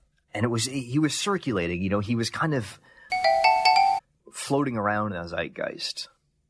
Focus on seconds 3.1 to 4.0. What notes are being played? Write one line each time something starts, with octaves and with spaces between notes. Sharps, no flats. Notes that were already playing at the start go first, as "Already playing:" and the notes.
F#5
E5 G5
F#5 A5
F#5 A5
G5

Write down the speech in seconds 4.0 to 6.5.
floating around in the zeitgeist